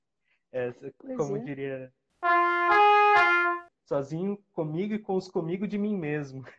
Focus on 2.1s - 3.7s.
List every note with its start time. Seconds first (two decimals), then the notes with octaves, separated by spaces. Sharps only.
2.24 F4
2.70 G#4
3.15 F4